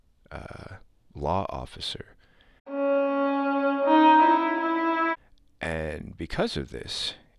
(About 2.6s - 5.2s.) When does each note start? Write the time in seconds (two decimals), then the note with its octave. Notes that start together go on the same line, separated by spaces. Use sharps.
2.71 C#4
3.85 D#4
4.23 E4
4.61 E4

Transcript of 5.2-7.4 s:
And because of this,